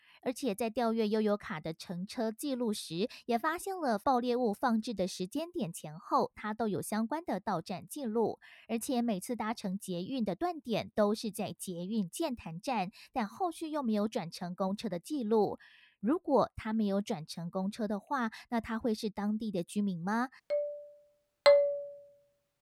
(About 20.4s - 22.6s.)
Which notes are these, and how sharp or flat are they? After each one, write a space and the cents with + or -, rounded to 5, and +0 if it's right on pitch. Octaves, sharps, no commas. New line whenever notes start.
D5 -5
D5 -45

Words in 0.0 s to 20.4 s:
而且在调阅悠游卡的乘车记录时，也发现了爆裂物放置的时间点前后，它都有相关的到站记录。而且每次搭乘捷运的断点都是在捷运建潭站，但后续又没有转乘公车的记录。如果他没有转乘公车的话，那他会是当地的居民吗？